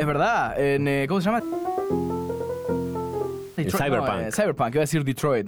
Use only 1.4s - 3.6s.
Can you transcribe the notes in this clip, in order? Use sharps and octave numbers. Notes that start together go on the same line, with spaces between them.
E4
F4
F#4
G4
F2 C3 F3 G#4
A4
A#4
A#4
B4
B4
F2 C3 F3 A#4
A4
G#4
G4